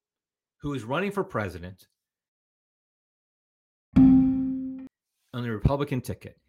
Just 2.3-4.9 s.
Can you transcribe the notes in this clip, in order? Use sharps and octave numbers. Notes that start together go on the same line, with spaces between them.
C4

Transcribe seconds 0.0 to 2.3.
who is running for president